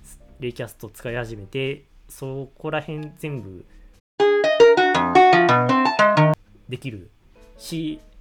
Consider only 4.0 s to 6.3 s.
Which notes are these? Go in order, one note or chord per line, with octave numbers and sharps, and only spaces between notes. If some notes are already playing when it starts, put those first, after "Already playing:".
G#4
D#5
A#4
F#4
F2
F#4
F3
B2
C4
A5
G#3
D#3